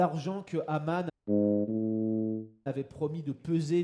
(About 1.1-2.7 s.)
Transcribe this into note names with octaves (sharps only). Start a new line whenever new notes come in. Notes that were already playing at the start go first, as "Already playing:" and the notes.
G#2
A2